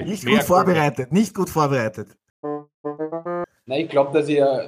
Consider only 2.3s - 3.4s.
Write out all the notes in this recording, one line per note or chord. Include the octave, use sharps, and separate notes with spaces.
D3
D3
D#3
E3
F3